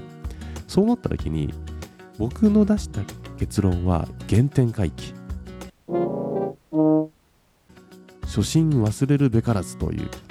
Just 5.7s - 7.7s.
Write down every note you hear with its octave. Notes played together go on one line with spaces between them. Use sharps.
E2 C#3 E3 F3 G3 A#3 F4
G3 G4
D#3 D#4